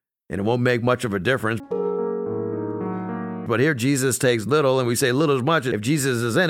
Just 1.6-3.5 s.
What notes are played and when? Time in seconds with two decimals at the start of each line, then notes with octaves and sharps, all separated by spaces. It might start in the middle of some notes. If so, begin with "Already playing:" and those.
Already playing: C#4
1.70 F#3 G#4 A#4
1.98 A#3
2.26 A2
2.53 D#4
2.81 F#3
3.09 A#3